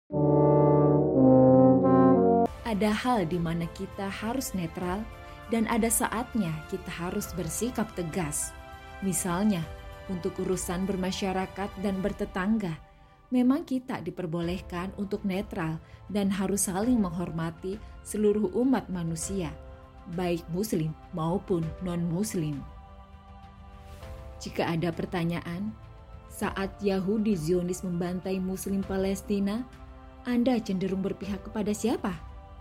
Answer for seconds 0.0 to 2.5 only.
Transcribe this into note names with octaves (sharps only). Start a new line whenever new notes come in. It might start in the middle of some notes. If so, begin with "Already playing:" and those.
D#2 D3 D#3 F#3 D4
C3 C4
F#2 F#3
C3 C4
A#3